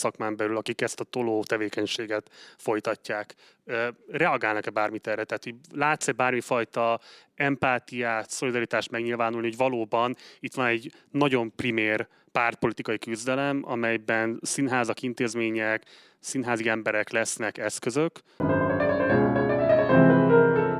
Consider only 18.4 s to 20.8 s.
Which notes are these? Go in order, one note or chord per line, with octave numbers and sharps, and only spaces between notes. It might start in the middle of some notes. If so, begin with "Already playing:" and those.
Already playing: G#1 F#2 D3 F#3 B4
C5
C5
C#5
D5
C#5
C5
C#2 B2 G#3 C#4 C#5
C#5
C#5
D5
E5
D#5
C#5
F2 C3 E3 G#3 C4 C5
B4
A#4
A4